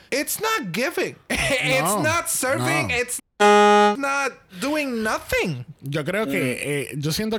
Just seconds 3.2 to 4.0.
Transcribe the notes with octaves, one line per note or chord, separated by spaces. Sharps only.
G#3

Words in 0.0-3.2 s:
it's not giving. it's No, not serving. no. It's